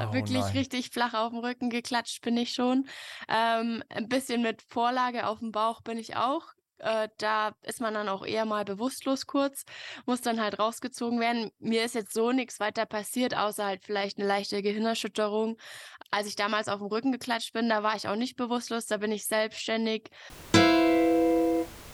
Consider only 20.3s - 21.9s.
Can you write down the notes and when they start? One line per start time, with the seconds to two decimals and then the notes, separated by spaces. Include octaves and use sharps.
20.54 E4 B4 C5 F5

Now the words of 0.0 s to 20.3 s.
wirklich nein. richtig flach auf dem Rücken geklatscht bin ich schon. Ähm, ein bisschen mit Vorlage auf dem Bauch bin ich auch äh, da ist man dann auch eher mal bewusstlos kurz, muss dann halt rausgezogen werden. Mir ist jetzt so nichts weiter passiert, außer halt vielleicht eine leichte Gehirnerschütterung. Als ich damals auf dem Rücken geklatscht bin, da war ich auch nicht bewusstlos, da bin ich selbstständig